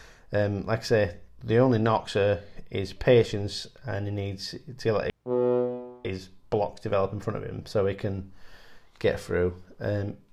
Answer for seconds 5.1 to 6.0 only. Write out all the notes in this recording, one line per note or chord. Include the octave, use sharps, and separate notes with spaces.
B2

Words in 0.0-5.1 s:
Um, like I say, the only knocks are his patience, and he needs to let